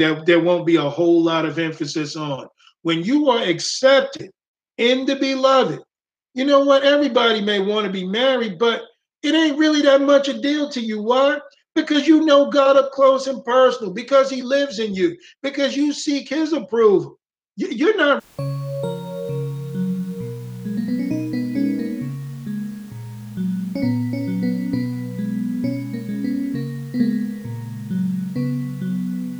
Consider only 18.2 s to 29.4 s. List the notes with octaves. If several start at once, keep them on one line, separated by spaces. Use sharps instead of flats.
C#3 C#5
F3 A#4
C#3
F#3
B2
G#3
A#3
B3
C#4
B2 D#4
B3
G#3 C#4
A#3
C#3
G#3
A#2
F#3
C#4
A#2 B3
C#4
F#3
B3
B2 B3
G#3
B2 C#4
A#3
G#3
B3
C#3 A#3
B3
G#3 A#3
A#2
F#3
C#3 B3
F#3